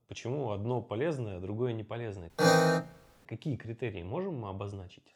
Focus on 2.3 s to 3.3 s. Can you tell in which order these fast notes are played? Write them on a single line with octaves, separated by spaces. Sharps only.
D#3 E3 C4 D#4